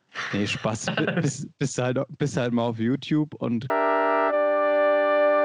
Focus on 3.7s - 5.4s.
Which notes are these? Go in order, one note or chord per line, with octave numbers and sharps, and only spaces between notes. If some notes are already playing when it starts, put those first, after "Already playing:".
Already playing: D4 G4 A#4 E5
D4 G4 D5